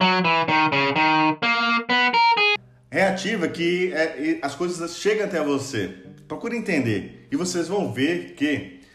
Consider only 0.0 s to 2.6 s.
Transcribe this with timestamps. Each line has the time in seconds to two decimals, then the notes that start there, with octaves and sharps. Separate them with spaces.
0.01 F#3
0.25 E3
0.48 D#3
0.72 C#3
0.96 D#3
1.43 A#3
1.90 B3
2.14 A#4
2.37 G#4